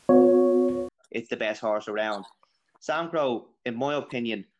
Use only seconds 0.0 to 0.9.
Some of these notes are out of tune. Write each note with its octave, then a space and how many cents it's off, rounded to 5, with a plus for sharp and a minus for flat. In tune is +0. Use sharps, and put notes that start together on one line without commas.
B3 +40 F#4 -45 C#5 +0